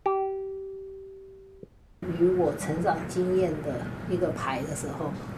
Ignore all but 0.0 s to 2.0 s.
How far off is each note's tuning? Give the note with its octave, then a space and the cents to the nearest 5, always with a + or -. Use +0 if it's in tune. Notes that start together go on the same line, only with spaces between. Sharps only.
G4 -20